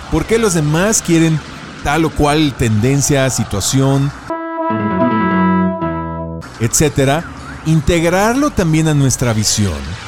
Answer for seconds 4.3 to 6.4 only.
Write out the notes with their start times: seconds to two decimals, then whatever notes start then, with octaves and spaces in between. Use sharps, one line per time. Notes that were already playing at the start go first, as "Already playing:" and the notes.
Already playing: E4
4.60 E4
4.70 A2 A3
4.80 G#2 G#3
4.90 F#2 F#3
5.00 B2 B3 E4
5.11 A2 A3
5.20 F#2 F#3
5.31 F#2 F#3
5.81 E2 E3 E4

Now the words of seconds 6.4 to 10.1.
etcétera, integrarlo también a nuestra visión,